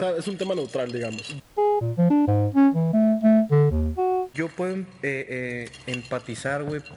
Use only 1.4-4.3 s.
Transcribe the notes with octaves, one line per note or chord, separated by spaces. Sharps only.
G#4
A#2
F3
D4
G#2
C#4
E3
A3
A3
D3
D#2
F#4